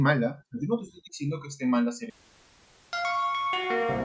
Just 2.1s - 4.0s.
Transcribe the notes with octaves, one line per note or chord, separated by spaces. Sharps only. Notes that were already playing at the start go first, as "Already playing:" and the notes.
F5
C#6
C#6
F#4
A#3
C2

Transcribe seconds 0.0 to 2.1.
mala, yo no te estoy diciendo que esté mal hacer